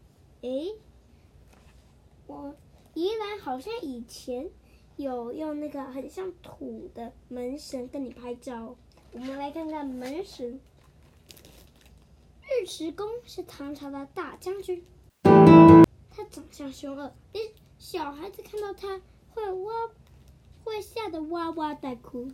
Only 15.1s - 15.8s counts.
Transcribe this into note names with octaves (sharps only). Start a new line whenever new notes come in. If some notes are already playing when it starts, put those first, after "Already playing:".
A2 E3 A3 D4 G4
E4
A2 E3 A3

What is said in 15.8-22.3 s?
他长相凶恶，连小孩子看到他会哇，会吓得哇哇大哭。